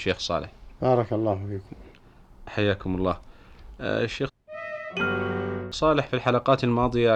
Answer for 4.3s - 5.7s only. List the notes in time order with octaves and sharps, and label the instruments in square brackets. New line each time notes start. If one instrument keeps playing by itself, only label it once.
[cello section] D#5 E5
[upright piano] G1 F#7 [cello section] F#3 F#4 [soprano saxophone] G4 [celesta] F6 D#7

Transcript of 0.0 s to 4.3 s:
شيخ صالح. بارك الله فيكم. حياكم الله. آه، الشيخ